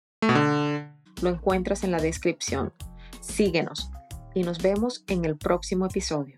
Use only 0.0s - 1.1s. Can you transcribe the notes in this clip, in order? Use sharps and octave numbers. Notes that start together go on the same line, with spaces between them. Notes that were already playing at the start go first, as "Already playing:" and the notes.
A3
B2
D3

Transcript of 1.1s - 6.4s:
lo encuentras en la descripción. Síguenos y nos vemos en el próximo episodio.